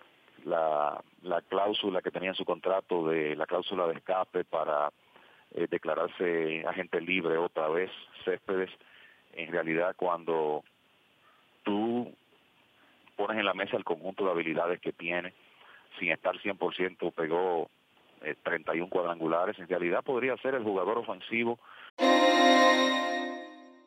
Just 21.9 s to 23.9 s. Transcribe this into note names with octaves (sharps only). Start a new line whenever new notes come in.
C4 D4 D#4 F4 A#6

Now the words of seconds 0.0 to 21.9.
la, la cláusula que tenía en su contrato de la cláusula de escape para eh, declararse agente libre otra vez, Céspedes, en realidad cuando tú pones en la mesa el conjunto de habilidades que tiene, sin estar 100% pegó eh, 31 cuadrangulares, en realidad podría ser el jugador ofensivo